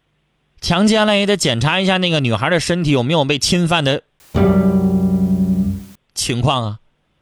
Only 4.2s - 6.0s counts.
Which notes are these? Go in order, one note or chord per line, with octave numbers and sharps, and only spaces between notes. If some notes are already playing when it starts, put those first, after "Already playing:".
C2 F#2 G3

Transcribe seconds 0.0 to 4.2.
强奸了也得检查一下那个女孩的身体有没有被侵犯的